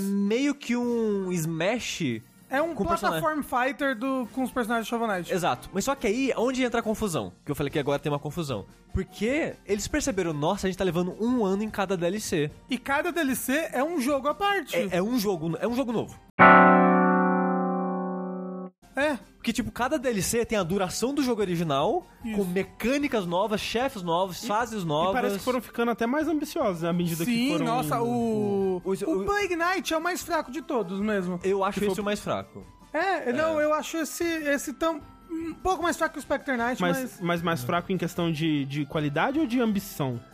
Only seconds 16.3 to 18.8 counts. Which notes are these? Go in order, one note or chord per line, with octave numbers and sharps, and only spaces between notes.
F#3 C4 D4 E5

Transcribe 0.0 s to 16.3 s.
meio que um Smash. É um platform fighter do, com os personagens de Shovel Knight. Exato. Mas só que aí, onde entra a confusão? Que eu falei que agora tem uma confusão. Porque eles perceberam, nossa, a gente tá levando um ano em cada DLC. E cada DLC é um jogo à parte. É, é um jogo, é um jogo novo.